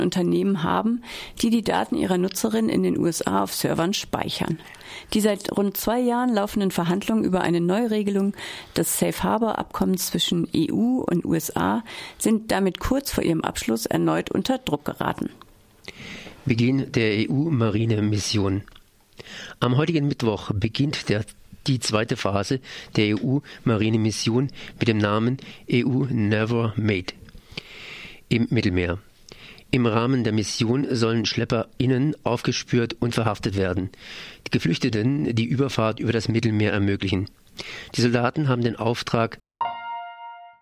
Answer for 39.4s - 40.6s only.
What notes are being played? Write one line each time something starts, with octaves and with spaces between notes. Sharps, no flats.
F5 A#5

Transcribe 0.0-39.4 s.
Unternehmen haben, die die Daten ihrer Nutzerinnen in den USA auf Servern speichern. Die seit rund zwei Jahren laufenden Verhandlungen über eine Neuregelung des Safe Harbor Abkommens zwischen EU und USA sind damit kurz vor ihrem Abschluss erneut unter Druck geraten. Beginn der EU-Marine-Mission. Am heutigen Mittwoch beginnt der die zweite Phase der EU-Marine-Mission mit dem Namen EU Never Made im Mittelmeer. Im Rahmen der Mission sollen SchlepperInnen aufgespürt und verhaftet werden, die Geflüchteten die Überfahrt über das Mittelmeer ermöglichen. Die Soldaten haben den Auftrag,